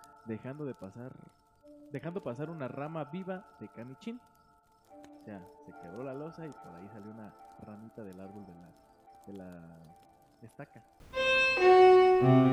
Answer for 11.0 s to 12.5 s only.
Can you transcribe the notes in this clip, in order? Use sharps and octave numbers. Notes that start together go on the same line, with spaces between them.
C5
F#4
C3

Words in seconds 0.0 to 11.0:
dejando de pasar dejando pasar una rama viva de canichín. O sea, se quebró la losa y por ahí salió una ramita del árbol de la estaca.